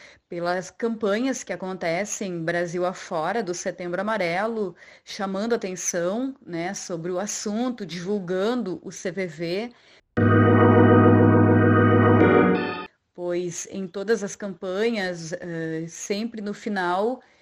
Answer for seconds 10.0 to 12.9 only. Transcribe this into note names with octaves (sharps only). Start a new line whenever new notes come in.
G#2 E3 A#3 B3 D#4 F#4
F#3 B3 D4 F#4 G#4 A#4
A5 D#6